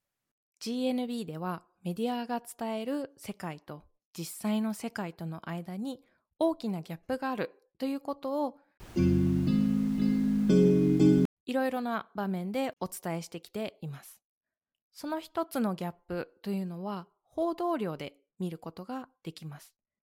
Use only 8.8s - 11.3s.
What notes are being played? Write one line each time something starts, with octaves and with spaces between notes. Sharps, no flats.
F2 C#3 F#3 C4 F4
D#3 G#3 C4
D#3 G#3 C4
C#3 F#3 C4 D#4 G#4
C#3 F#3 C4 D#4 G#4